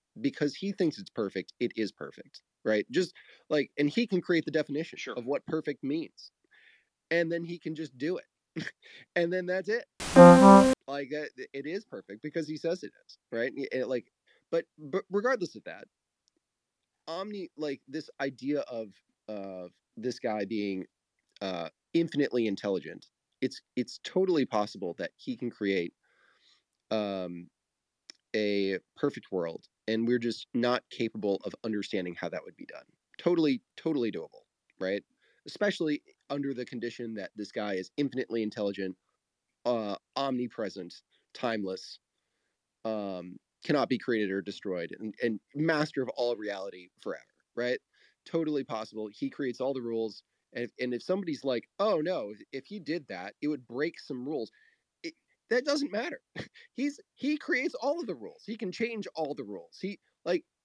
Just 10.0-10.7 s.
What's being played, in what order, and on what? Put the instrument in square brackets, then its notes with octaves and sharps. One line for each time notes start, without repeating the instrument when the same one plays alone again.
[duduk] F3 [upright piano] C4
[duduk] G3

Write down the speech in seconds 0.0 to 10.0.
because he thinks it's perfect, it is perfect, right? Just like and he can create the definition Sure. of what perfect means. And then he can just do it. and then that's it.